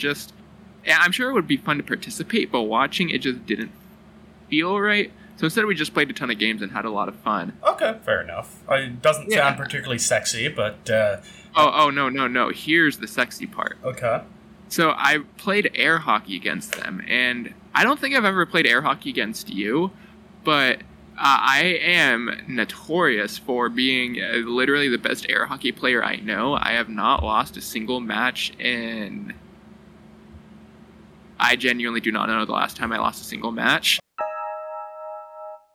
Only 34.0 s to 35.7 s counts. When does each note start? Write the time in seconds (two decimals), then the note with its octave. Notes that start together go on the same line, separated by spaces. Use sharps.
34.18 D#5 G#5 A#5 E6